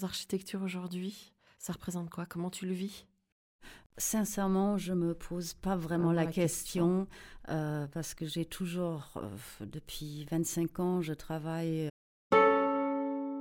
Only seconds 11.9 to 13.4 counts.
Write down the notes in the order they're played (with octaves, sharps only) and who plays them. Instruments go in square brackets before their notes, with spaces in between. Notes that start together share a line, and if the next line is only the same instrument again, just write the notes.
[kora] C#4 A4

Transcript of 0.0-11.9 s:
d'architecture aujourd'hui, ça représente quoi? Comment tu le vis? Sincèrement, je me pose pas vraiment la, question, euh, parce que j'ai toujours, euh, depuis 25 ans, je travaille